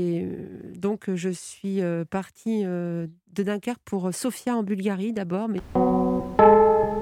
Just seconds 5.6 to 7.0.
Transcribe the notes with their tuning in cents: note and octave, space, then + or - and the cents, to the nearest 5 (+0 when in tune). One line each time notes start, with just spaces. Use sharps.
F#3 +0 B3 +30
G#3 +0 A4 -15 G#5 +30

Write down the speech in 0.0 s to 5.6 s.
euh, donc, je suis euh, partie euh, de Dunkerque pour Sofia en Bulgarie d'abord, mais